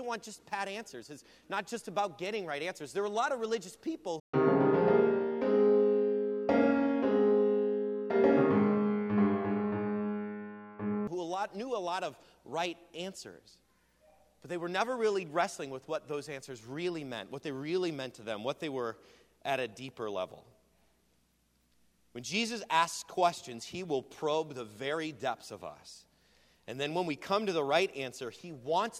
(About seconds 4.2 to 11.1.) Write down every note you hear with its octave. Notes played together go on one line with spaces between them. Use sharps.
C3 D#3
C#3 F3
D#3 G3
F3 G#3
G3 A#3
G#3 C4
A#3 C#4
G#3 C4
G3 A#3
A#3 C#4
C3 D#3
G#2
G#2
G2
G#2
G#2
G#2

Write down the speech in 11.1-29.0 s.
who a lot, knew a lot of right answers. But they were never really wrestling with what those answers really meant, what they really meant to them, what they were at a deeper level. When Jesus asks questions, he will probe the very depths of us. And then when we come to the right answer, he wants